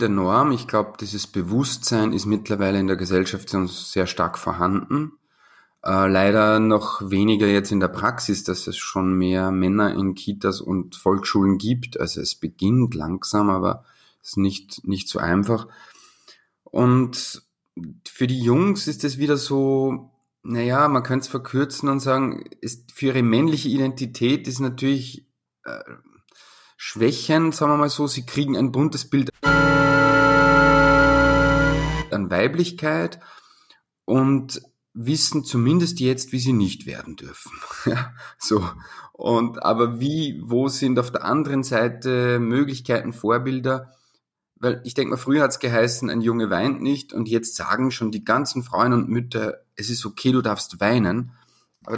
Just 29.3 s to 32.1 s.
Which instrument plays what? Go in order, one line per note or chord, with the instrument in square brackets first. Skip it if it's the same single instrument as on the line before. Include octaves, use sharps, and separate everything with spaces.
[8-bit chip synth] A#1 D#3 B5 [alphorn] C#4 [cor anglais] A4 [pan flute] F6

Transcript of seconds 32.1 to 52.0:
an Weiblichkeit und wissen zumindest jetzt, wie sie nicht werden dürfen. ja, so. Und aber wie, wo sind auf der anderen Seite Möglichkeiten, Vorbilder? Weil ich denke mal, früher hat es geheißen, ein Junge weint nicht und jetzt sagen schon die ganzen Frauen und Mütter, es ist okay, du darfst weinen. Aber